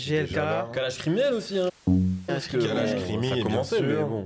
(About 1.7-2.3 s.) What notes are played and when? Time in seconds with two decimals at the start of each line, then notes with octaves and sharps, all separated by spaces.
1.87 F#2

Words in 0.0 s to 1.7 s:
est déjà là. Calage criminel aussi, hein.